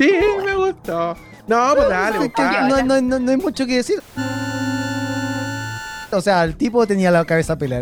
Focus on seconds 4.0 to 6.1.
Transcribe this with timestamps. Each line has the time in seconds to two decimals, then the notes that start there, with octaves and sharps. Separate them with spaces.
4.17 A2 C4 C#4 A5 F6 F#6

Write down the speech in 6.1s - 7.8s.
O sea, el tipo tenía la cabeza pelada.